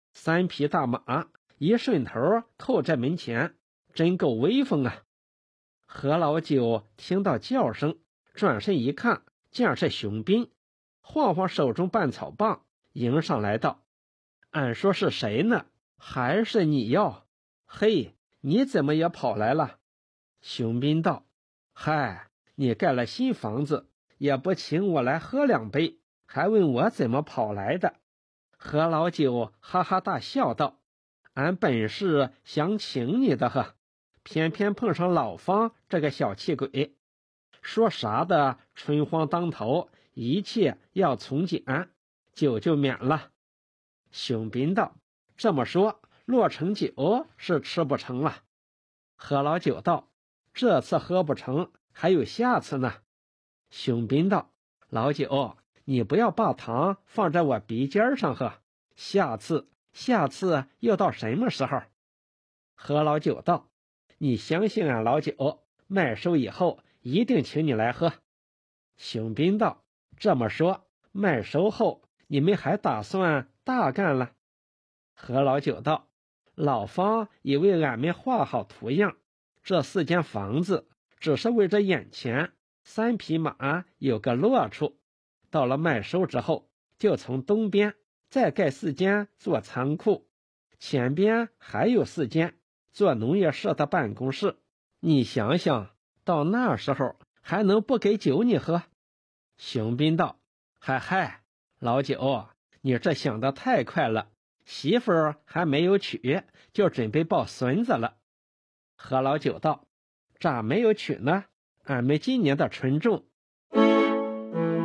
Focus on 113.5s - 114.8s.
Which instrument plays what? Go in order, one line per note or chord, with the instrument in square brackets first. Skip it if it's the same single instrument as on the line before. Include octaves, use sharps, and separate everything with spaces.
[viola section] A3 C#4 E4 A4 C#5
E3 A3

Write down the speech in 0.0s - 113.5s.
三匹大马一顺头扣在门前，真够威风啊！何老九听到叫声，转身一看，见是熊斌，晃晃手中半草棒，迎上来道：“俺说是谁呢？还是你要？嘿，你怎么也跑来了？”熊斌道：“嗨，你盖了新房子，也不请我来喝两杯。”还问我怎么跑来的？何老九哈哈大笑道：“俺本是想请你的呵，偏偏碰上老方这个小气鬼，说啥的春荒当头，一切要从简，酒就免了。”熊斌道：“这么说，落成酒是吃不成了。”何老九道：“这次喝不成，还有下次呢。”熊斌道：“老九。”你不要把糖放在我鼻尖上喝，下次，下次又到什么时候？何老九道：“你相信俺老九，麦收以后一定请你来喝。”熊斌道：“这么说，麦收后你们还打算大干了？”何老九道：“老方已为俺们画好图样，这四间房子只是为着眼前三匹马有个落处。”到了麦收之后，就从东边再盖四间做仓库，前边还有四间做农业社的办公室。你想想到那时候还能不给酒你喝？熊斌道：“嗨嗨，老九，你这想的太快了，媳妇儿还没有娶，就准备抱孙子了。”何老九道：“咋没有娶呢？俺们今年的春种